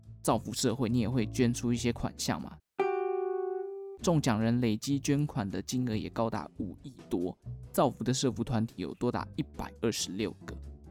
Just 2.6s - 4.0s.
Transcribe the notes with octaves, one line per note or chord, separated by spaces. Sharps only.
F#4 G4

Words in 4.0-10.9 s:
中奖人累积捐款的金额也高达五亿多，造福的社福团体有多达一百二十六个，